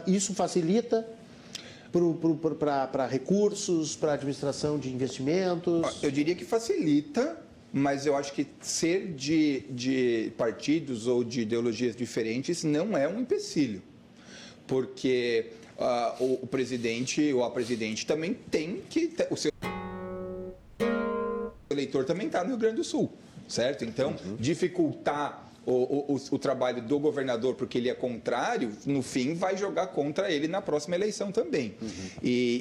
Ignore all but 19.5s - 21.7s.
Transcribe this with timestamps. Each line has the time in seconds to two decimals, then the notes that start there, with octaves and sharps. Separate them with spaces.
19.62 G2 F#3 G#4
20.80 G#3 A#3 C#4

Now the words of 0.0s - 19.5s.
Isso facilita para recursos, para administração de investimentos? Eu diria que facilita, mas eu acho que ser de, de partidos ou de ideologias diferentes não é um empecilho. Porque uh, o, o, presidente ou a presidente também tem que. O seu